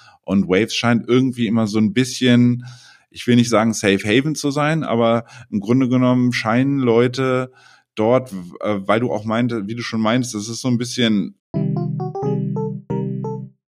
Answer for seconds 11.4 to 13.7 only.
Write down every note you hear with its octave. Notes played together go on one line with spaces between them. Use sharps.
C3 D#3 G3 E4
F4
F#4
G4
C3 D#3 G3 G#4
A4
C3 D#3 G3 A#4
A4